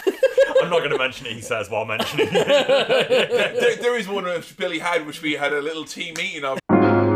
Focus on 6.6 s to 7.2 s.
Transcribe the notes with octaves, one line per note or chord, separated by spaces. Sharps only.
G#2 F#3 C4 F4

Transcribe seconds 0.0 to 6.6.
I'm not going to mention it, he says, while mentioning it. there, there is one which Billy had, which we had a little team meeting of